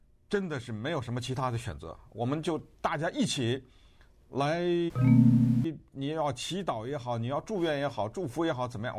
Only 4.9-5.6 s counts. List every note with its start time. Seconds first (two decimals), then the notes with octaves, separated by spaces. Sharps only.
4.95 B2
4.98 D#3
5.01 C4
5.04 A3
5.07 A#3